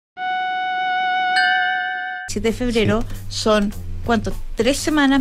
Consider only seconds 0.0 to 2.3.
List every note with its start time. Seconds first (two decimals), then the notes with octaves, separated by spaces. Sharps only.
0.19 F#5
1.36 G6 A6 F#7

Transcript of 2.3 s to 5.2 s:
7 de febrero, son, ¿cuánto? Tres semanas